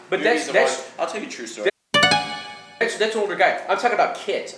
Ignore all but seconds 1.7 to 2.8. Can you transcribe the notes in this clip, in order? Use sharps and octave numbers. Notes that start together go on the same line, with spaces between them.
D5
F#5
G#5